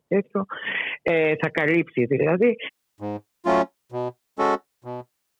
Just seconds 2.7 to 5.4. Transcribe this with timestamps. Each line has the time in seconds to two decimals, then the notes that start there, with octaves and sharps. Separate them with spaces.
3.00 G#2
3.45 F#3 A3 C#4 F4
3.92 B2
4.38 G#3 C#4 F#4 A4
4.84 B2